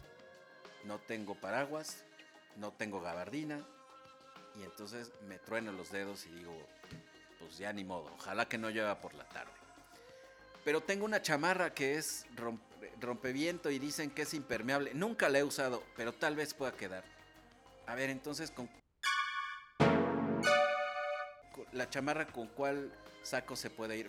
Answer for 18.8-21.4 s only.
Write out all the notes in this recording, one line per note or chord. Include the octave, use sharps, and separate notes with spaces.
C#6 D6 F#6 G#6 A6
F#2 C#3 E3 A3 A#3
D5 F#5 D#6 F#6 C#7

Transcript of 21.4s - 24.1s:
la chamarra con cuál saco se puede ir?